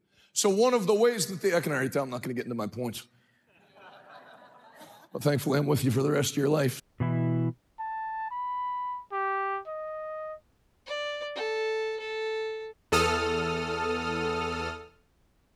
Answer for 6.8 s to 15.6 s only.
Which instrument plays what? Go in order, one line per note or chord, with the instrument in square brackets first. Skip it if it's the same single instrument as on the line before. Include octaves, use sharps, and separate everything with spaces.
[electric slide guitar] B2 E3 E4
[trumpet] A5
B5
G4
D#5
[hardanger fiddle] D5
A4
A4
[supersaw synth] E2 A4 D#6 F6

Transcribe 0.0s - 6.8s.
So one of the ways that the, I can already tell I'm not going to get into my points. But thankfully I'm with you for the rest of your life.